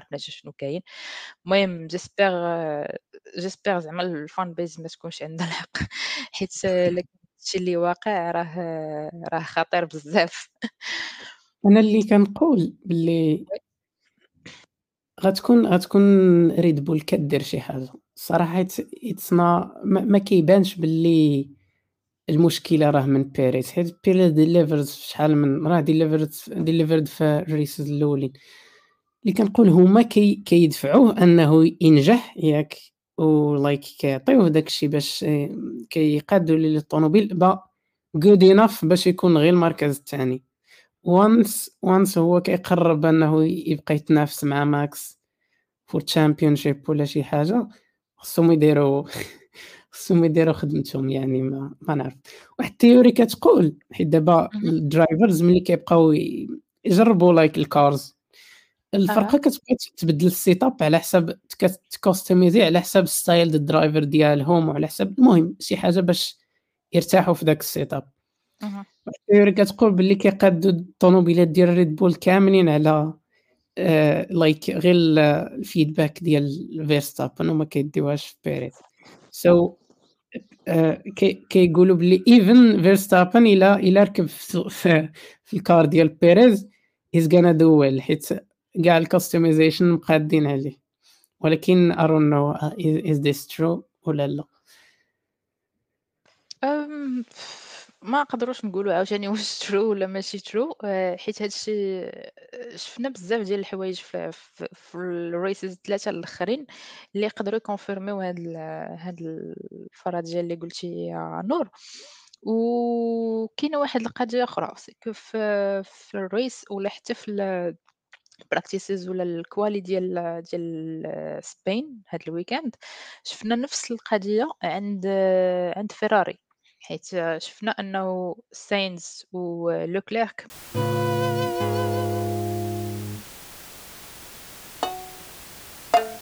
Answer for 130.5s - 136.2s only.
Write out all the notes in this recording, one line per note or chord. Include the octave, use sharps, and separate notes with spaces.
A2 C#3 F4 B4
G#2 G#4
F#4
A3 F5